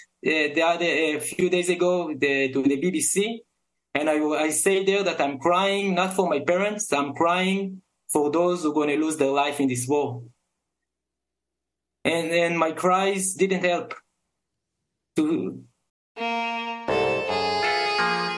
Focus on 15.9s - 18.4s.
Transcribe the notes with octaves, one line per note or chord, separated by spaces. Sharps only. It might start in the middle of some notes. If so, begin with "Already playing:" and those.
A#3
C2 G#2 A4
F#2 G#4
F4 A4 B4
F3 A#3